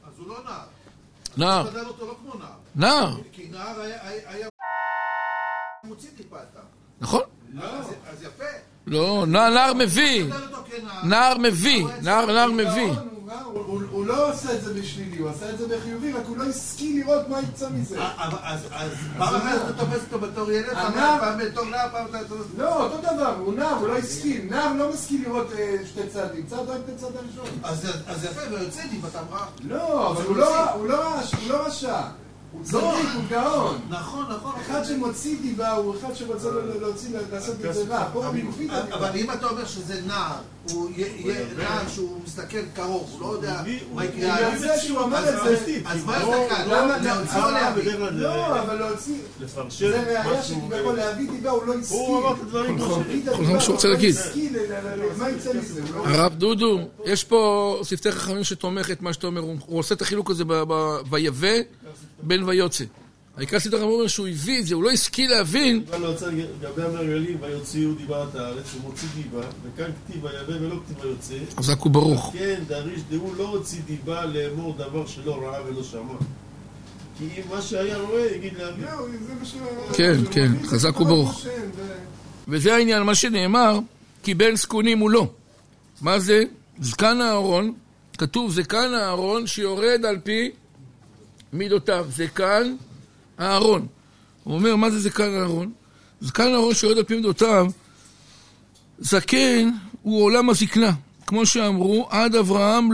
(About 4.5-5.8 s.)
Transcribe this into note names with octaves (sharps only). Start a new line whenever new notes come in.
E5 F#5 A5 A#5 C6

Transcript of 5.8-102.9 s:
מוציא טיפה את. נכון? אז אז יפה. לא, נער, מביא, אותו. נער מביא, נער, מביא. הוא- לא עשה את זה בשלילי, הוא עשה את זה בחיובי, רק הוא לא השכיל לראות מה יצא מזה. אה, אבל- אז אז פעם אחת אתה תופס אותו בתור ילד, פעם בתור נער, פעם אתה תופס... לא, אותו דבר, הוא נער, הוא לא השכיל. נער לא משכיל לראות אה, שתי צעדים, צעד רק את הצד הראשון. אז אז יפה, ויוצא דיבתם רע. לא, אבל הוא לא הוא לא רש- הוא לא רשע. הוא צדיק, הוא גאון. נכון, נכון. אחד שמוציא דיבה הוא אחד שרוצה ל- להוציא, לעשות את זה רע. הוא. אבל אם אתה אומר שזה נער, הוא יהיה נער שהוא מסתכל קרוב, הוא לא יודע מה יקרה בגלל עליו. זה שהוא אמר את זה. אז מה יש לך? למה? להוציא או להביא? לא, אבל להוציא... לפרשן זה ראייה שכביכול להביא דיבה הוא לא השכיל. הוא אמר את הדברים הוא את כל הדיבה, מה שהוא רוצה הוא לא להגיד. השכיל, ל- ל- ל- מה יצא מזה? הוא לא- הרב דודו, יש פה שפתי חכמים שתומך את מה שאתה אומר, הוא הוא עושה את החילוק הזה ב- ב- ויבא בין ויוצא. העיקר חכמים אומר שהוא הביא את זה, הוא לא השכיל להבין, לא יוצא לגבי המרגלים, ויוציאו דיבת הארץ, הוא מוציא דיבה, וכאן כתיב ויבא ולא כתיב ויוצא. חזק וברוך. כן, דריש דהוא לא הוציא דיבה לאמור דבר שלא ראה ולא שמע. כי אם מה שהיה רואה, יגיד להביא. כן, כן, חזק וברוך. וזה העניין, מה שנאמר, קיבל זקונים מולו. מה זה? זקן אהרון, כתוב זקן אהרון שיורד על פי מידותיו. זקן אהרון. הוא אומר, מה זה זקן אהרון? זקן אהרון שיורד על פי מידותיו, זקן הוא עולם הזקנה. כמו שאמרו, עד אברהם